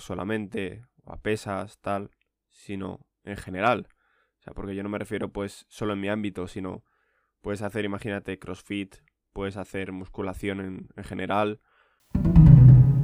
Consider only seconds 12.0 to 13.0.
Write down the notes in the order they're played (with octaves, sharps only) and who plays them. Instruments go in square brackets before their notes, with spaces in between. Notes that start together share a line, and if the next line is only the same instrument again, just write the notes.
[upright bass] G3
E3
D#3
B2
C#3
B2
C#3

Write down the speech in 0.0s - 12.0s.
solamente o a pesas, tal, sino en general. O sea, porque yo no me refiero pues solo en mi ámbito, sino puedes hacer, imagínate, crossfit, puedes hacer musculación en, en general,